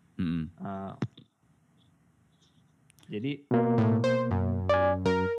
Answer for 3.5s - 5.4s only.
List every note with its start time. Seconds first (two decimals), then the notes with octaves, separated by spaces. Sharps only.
3.51 B2 A#3
3.78 A2
4.04 C5
4.31 F#2
4.69 D5 G#5
5.06 F#2 A#4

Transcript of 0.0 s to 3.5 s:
Mm-mm. Eh, jadi